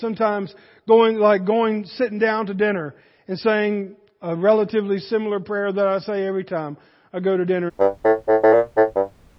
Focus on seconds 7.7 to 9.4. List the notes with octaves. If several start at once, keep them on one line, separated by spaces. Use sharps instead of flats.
G2
A2
A2
A2
A#2
A2
G2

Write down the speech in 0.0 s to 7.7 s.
Sometimes going, like going, sitting down to dinner and saying, a relatively similar prayer that I say every time I go to dinner.